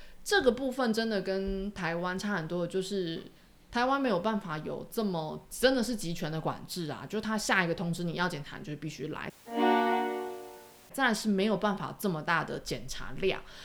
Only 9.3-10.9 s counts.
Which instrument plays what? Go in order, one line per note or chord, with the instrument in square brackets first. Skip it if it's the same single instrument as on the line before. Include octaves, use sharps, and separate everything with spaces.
[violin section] A#3 D4 F#4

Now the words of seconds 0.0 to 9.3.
这个部分真的跟台湾差很多，就是。台湾没有办法有这么真的是集权的管制啊，就他下一个通知你要检查，你就必须来。